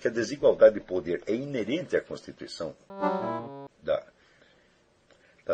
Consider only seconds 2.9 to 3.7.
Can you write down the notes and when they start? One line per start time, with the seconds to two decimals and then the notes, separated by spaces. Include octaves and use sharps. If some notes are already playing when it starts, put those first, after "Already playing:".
Already playing: G3
3.01 F#3 D4
3.21 A#2 E4
3.41 C#3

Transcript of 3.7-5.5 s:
da, da